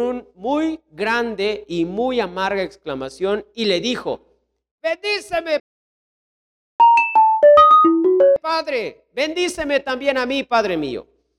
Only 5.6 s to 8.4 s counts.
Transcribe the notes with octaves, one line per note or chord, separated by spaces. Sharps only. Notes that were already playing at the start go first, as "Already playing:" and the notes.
A#5
E7
A5
D5
D#6
D#6
E4
F#4
C#5